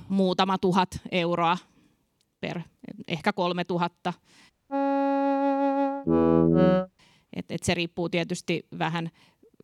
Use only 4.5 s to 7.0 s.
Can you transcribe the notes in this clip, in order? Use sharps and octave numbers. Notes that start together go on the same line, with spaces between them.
C#4
E2 E3
F#3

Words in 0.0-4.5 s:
Muutama tuhat euroa per, ehkä kolme tuhatta.